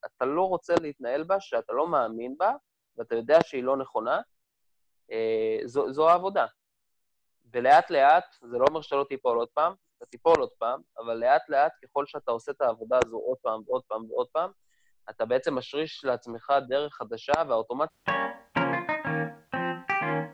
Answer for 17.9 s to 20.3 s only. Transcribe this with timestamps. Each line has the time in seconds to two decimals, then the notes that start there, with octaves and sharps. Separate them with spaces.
18.08 G3 A#3 C#4 C#5
18.56 C#3 F3 A#3 C#4 A#4
18.73 F4
18.89 D#4
19.05 D#3 A#3 C#4
19.54 F3 C4
19.90 G4
20.01 D#3 A#3 C#4 F4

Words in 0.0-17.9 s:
אתה לא רוצה להתנהל בה, שאתה לא מאמין בה, ואתה יודע שהיא לא נכונה, אה, זו, זו העבודה. ולאט-לאט, זה לא אומר שאתה לא תיפול עוד פעם, אתה תיפול עוד פעם, אבל לאט-לאט, ככל שאתה עושה את העבודה הזו עוד פעם ועוד פעם ועוד פעם, אתה בעצם משריש לעצמך דרך חדשה, והאוטומט